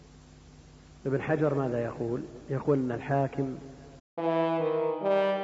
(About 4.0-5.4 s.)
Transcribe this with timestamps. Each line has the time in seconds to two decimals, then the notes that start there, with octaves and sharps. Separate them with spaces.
4.18 E3
4.59 D#3
5.01 G3